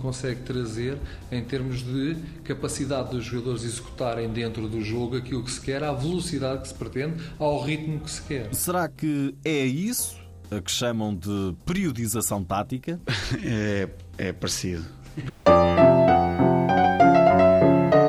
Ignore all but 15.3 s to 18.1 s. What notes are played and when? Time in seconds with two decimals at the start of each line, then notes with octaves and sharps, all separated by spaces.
15.46 F2 D5
15.77 C3 F3 E5
16.07 F2 F#5
16.39 C3 F3
16.69 F#2 G5
16.77 F#5
16.84 G5
17.00 C#3 F3 F5
17.14 E5
17.26 F#2 F5
17.39 E5
17.61 C#3 F3
17.92 D3 D#5